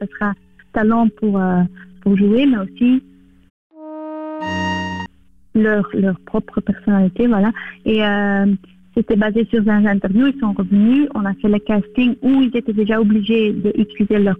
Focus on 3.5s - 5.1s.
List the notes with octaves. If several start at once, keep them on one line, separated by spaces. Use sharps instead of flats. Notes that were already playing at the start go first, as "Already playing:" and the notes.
D#4
F#2 A#5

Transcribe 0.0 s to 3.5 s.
Ça sera talent pour, euh, pour jouer, mais aussi